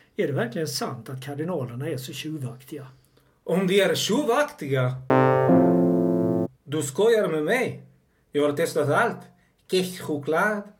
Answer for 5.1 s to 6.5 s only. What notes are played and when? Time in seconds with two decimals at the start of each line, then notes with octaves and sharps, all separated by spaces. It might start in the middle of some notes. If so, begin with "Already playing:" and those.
Already playing: C3 C4 D#4 A4 D5
5.49 A2 F3 C4 F4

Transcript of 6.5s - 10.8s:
du skojar med mig. Jag har testat allt. Kexchoklad,